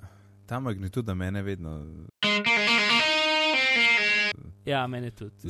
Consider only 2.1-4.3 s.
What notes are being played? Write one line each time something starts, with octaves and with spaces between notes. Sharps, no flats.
G#3
A#3
G#3
A#3
G#3
A#3
D#4
C4
A#3
G#3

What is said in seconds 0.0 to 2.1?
ta magnituda mene vedno.